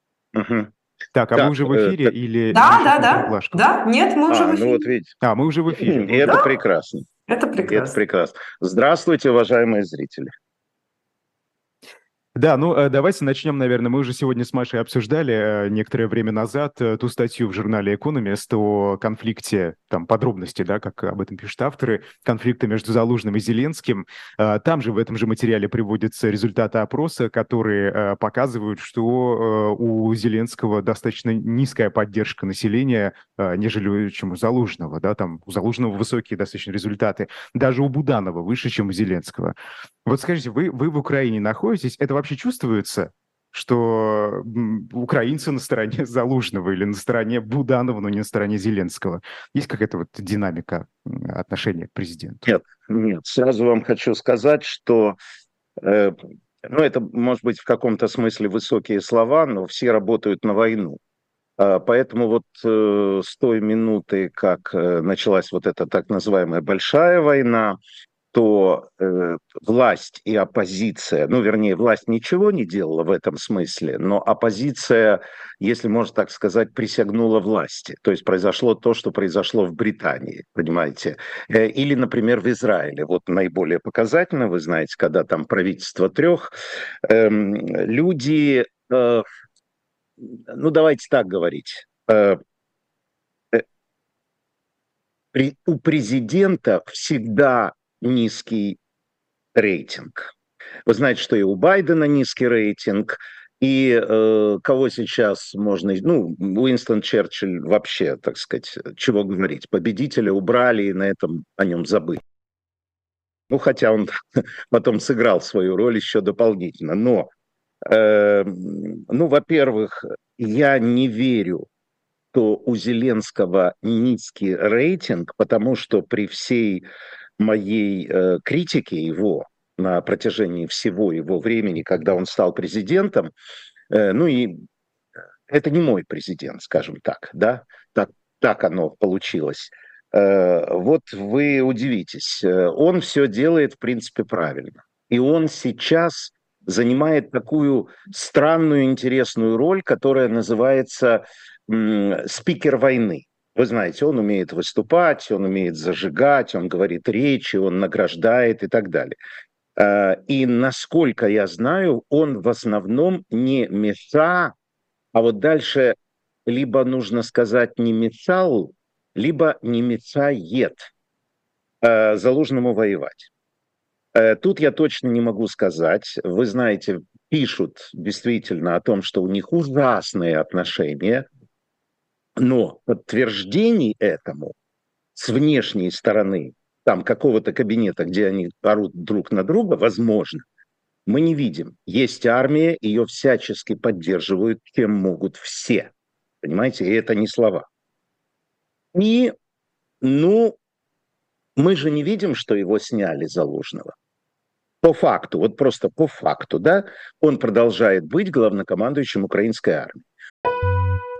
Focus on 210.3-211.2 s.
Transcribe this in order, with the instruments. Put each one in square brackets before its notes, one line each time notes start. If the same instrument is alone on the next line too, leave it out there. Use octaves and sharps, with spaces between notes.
[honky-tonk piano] B4
[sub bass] F#2